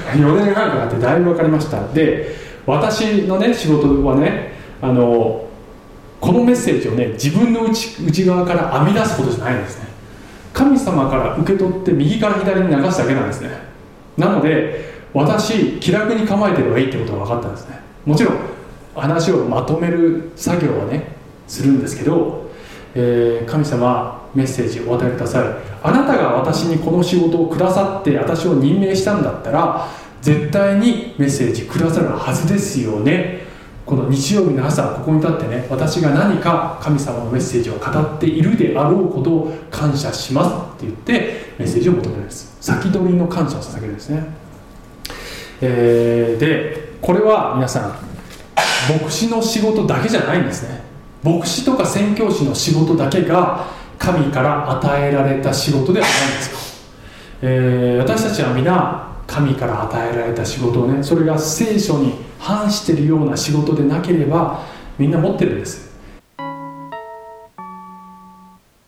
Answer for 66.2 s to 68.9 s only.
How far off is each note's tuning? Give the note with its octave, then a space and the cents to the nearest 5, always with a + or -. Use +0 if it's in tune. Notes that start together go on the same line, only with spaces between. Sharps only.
D#3 +0 C#4 +0 B5 +0
A4 +0 E5 +0 A#5 +0
F#3 +10 A5 +0 D6 -45